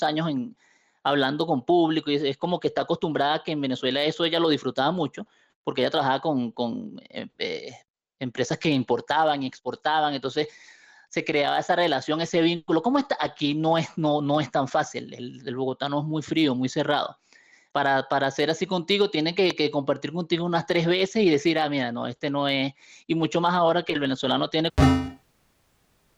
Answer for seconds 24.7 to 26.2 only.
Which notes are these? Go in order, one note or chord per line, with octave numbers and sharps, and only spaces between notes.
F2 C#3 C4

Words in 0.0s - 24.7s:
años en, hablando con público y es, como que está acostumbrada que en Venezuela eso ella lo disfrutaba mucho porque ella trabajaba con, con eh, eh, empresas que importaban y exportaban, entonces se creaba esa relación, ese vínculo. ¿Cómo está? Aquí no es, no, no es tan fácil, el, el bogotano es muy frío, muy cerrado. Para, para hacer así contigo, tiene que, que, compartir contigo unas tres veces y decir, ah, mira, no, este no es. Y mucho más ahora que el venezolano tiene